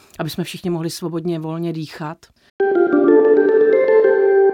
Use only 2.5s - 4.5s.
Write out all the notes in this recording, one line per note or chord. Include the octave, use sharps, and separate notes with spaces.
G4
F4
D4
A4
A4
G4
A4
A4
C5
A4
G4